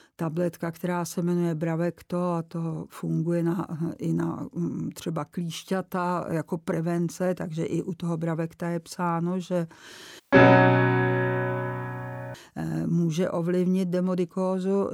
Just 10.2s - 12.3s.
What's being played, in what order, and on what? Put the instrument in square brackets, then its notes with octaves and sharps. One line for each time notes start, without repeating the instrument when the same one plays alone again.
[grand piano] B2 F#3 C#4